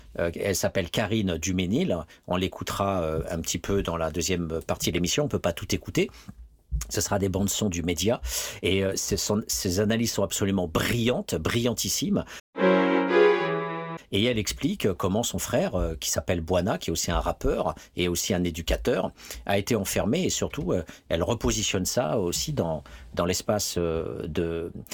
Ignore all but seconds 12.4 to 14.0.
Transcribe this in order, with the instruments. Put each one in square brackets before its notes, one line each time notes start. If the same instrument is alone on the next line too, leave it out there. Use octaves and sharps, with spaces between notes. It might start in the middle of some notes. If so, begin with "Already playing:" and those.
[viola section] F#3 C#4 E4 A#4 C5
F4 G4 G#4 B4 C#5
E3